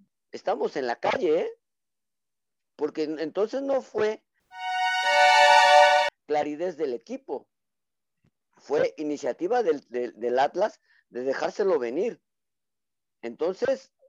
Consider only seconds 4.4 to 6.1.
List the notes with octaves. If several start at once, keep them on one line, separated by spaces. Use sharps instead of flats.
F#5 A#5
D5 A5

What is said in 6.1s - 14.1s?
claridad del equipo, fue iniciativa del, del, del, Atlas de dejárselo venir. Entonces,